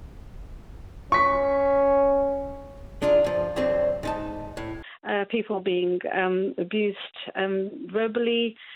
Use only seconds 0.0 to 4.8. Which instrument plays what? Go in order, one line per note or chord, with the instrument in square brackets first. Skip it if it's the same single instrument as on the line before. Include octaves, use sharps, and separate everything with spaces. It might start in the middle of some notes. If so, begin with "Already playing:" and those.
[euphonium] C#4 [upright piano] C#6 B6
[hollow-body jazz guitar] G#3 D4 D#4 F4
G2 F3
C2 F2 D3 F#3 C4 C5
G#2 D#4 A5
A2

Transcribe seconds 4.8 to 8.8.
Uh, people being um, abused um, verbally.